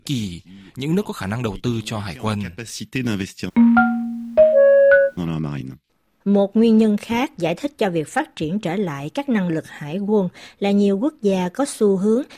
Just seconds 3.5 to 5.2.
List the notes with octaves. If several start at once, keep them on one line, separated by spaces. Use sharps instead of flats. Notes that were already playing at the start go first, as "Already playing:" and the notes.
A#3
F#5 F6
D#5
C#5
F#6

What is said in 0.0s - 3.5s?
Kỳ, những nước có khả năng đầu tư cho hải quân.